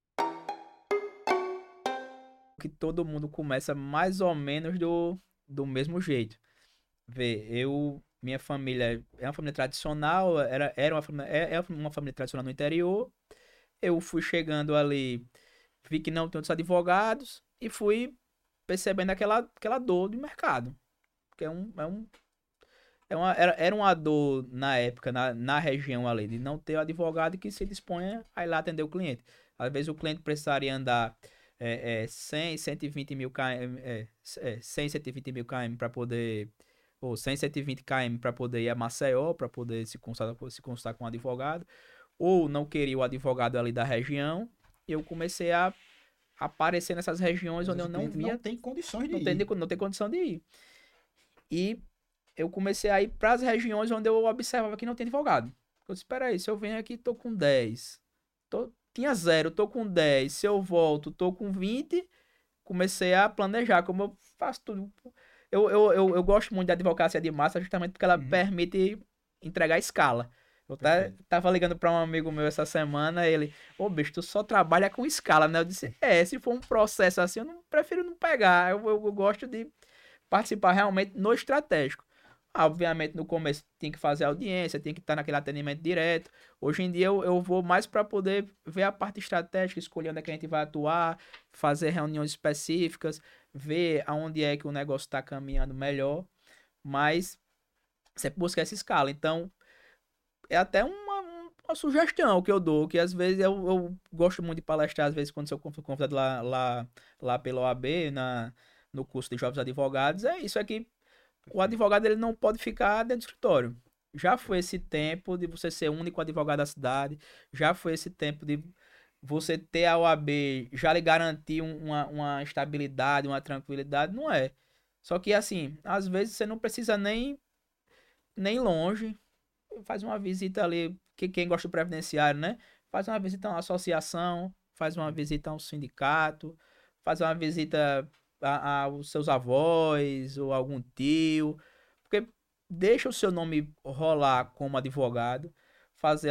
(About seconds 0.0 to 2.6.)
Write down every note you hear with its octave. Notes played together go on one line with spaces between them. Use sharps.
E3 A#5
G#5
G#4
F#4 F5 A5
C4